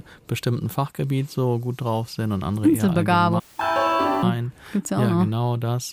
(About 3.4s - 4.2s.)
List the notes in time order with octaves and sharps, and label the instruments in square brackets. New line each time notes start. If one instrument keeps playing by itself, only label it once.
[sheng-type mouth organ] E4 A5 [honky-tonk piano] G#5 G6
[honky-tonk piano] C#5
D4 G4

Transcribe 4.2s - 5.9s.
allgemein. Gibt's ja auch Ja, noch. genau das.